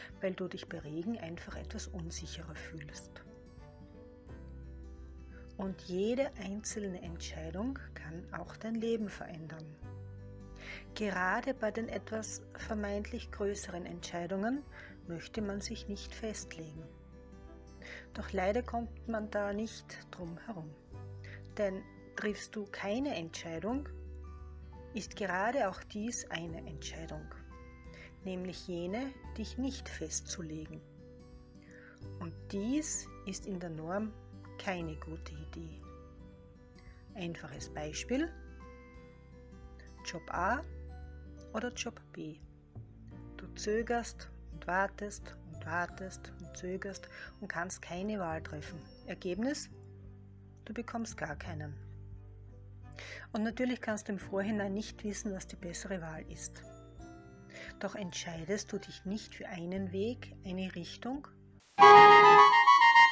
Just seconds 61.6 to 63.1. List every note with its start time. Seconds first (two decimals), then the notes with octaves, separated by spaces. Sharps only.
61.81 G#4 B5 C#6
61.95 A#5 C6
62.10 A#5 C6
62.23 A5 B5
62.38 B5 C#6
62.52 A#5 C6
62.67 B5 C#6
62.80 A#5 C6
62.95 A#5 C6